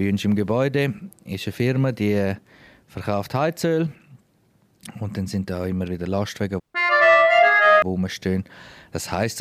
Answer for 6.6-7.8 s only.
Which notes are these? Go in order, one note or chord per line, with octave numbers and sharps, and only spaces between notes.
F4
D5
E5
F5
G#4
D#5